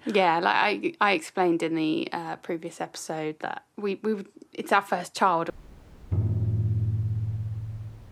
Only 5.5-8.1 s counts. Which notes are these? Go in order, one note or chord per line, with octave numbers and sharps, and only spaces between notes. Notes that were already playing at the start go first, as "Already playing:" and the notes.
F#2 A2 D#3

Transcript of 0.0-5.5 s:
Yeah, like I, I explained in the uh, previous episode that we, we it's our first child